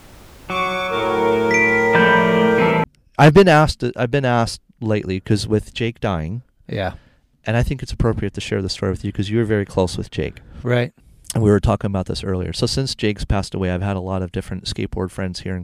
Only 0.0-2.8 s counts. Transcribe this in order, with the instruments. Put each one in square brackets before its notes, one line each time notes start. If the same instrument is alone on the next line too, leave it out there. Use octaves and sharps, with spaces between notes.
[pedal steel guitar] F#3 [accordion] C#6 D6
[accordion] A2 A#4
[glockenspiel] B6 D7
[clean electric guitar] F3 G#3 A3 [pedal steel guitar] D5 B5 G6
[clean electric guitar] E3 [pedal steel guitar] G3 C4 A4